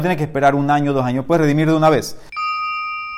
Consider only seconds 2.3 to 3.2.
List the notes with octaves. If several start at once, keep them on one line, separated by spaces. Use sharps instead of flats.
D#6 D7